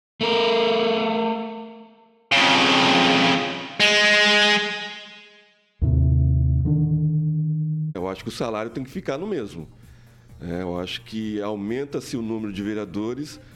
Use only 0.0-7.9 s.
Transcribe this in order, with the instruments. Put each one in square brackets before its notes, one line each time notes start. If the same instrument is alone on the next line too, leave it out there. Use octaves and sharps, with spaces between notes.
[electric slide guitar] A3 A#4
[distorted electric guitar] F2 C#3
G#3
[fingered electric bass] D#2 A2 C3
D3 D#3 D4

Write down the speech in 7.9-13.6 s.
Eu acho que o salário tem que ficar no mesmo. É, eu acho que aumenta-se o número de vereadores,